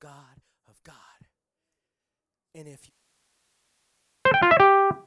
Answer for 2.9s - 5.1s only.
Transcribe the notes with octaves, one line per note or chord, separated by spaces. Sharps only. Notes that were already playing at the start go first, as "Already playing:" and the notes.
C5
G5
F4
E5
G4